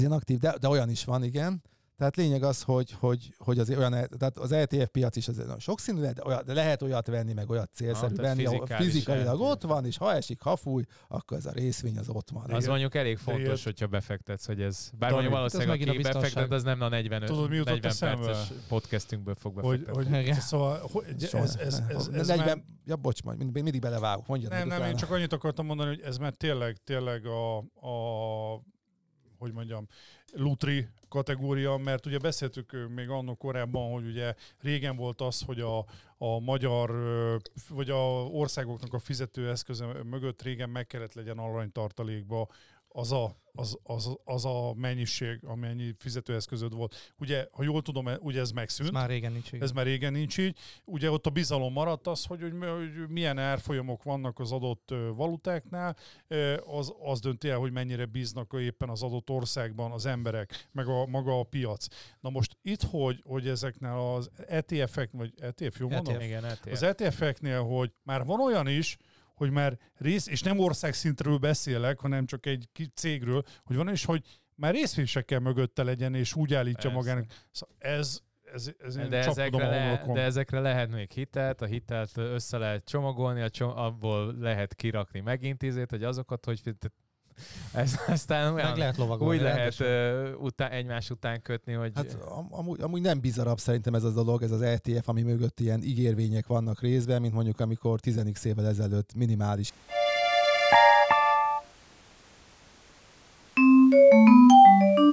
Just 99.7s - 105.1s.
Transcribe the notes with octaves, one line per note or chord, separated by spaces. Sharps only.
D5 F5
G#5 A#5
A5 D6
C4
C#5
A3
B3
G5
G3
D5
D4